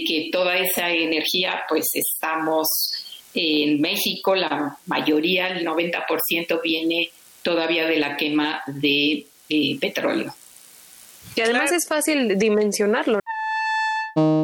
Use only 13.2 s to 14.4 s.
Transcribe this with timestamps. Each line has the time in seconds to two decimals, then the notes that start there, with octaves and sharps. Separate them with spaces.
13.29 A5
14.17 D#3